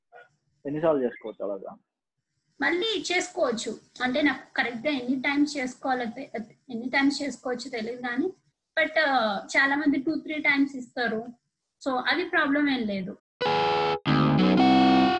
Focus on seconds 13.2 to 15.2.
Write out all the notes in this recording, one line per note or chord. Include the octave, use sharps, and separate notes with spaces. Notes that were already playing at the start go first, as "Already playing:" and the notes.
G#4 B4
G#1 D2
B1 F#3 C#4
C2 F4 F#5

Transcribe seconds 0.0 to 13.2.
ఎన్నిసార్లు చేసుకోవచ్చు అలాగా? మళ్ళీ చేసుకోవచ్చు. అంటే నాకు కరెక్ట్గా ఎన్ని టైమ్స్ చేసుకోవాలి ఎన్ని టైమ్స్ చేసుకోవచ్చు తెలియదు కానీ బట్ చాలా మంది టూ త్రీ టైమ్స్ ఇస్తారు. సో అది ప్రాబ్లం ఏం లేదు.